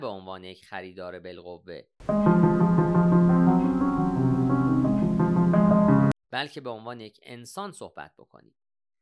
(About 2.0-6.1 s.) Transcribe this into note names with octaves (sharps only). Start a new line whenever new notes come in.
G#3
F3
F3
F3
F3
F3
F3
C4
F#3
C#4
C#4
F#3
C3
C3
C#4
D#3
G#3
F3
F3
F3
G#3
G#3
C#3